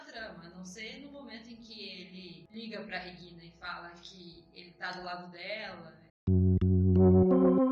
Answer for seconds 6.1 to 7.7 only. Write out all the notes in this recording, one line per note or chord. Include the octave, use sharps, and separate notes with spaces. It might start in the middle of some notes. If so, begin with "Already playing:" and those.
F#2
F#2
F#3
C4